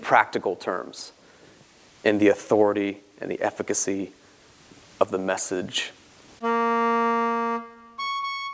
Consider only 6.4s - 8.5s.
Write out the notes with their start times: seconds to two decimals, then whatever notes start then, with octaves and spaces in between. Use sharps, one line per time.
6.43 A#3
7.99 C#6
8.23 C#6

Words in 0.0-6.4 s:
practical terms in the authority and the efficacy of the message